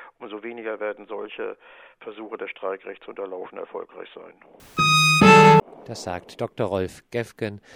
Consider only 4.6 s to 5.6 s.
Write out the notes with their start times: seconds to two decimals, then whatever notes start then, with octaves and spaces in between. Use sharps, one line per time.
4.79 D#3 D#6
5.21 D#3 F#3 G3 G#4 A4 A5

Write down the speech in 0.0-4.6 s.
umso weniger werden solche Versuche, das Streikrecht zu unterlaufen, erfolgreich sein.